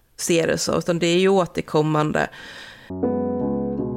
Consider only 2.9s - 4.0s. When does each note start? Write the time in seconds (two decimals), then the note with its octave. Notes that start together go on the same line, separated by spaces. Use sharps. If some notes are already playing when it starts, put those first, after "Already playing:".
Already playing: F#2
3.02 G#3 B3
3.41 C#2
3.79 B2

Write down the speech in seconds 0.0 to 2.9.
ser det så, utan det är ju återkommande